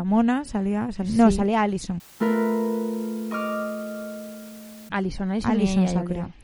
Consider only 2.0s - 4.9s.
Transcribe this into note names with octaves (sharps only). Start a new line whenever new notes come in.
A3 F4 A#4 B4
D#5 C#6 D6 F6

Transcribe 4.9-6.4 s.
Alison, Alison, y Alison ella, salía.